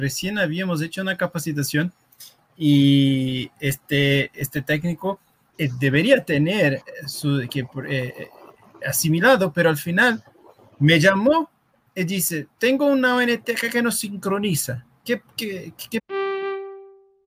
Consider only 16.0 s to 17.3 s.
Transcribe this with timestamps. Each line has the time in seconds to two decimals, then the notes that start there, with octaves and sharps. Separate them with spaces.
16.11 G4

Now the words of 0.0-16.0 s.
recién habíamos hecho una capacitación y este, este técnico eh, debería tener su que, eh, asimilado, pero al final me llamó y dice, tengo una ONT que no sincroniza. ¿Qué,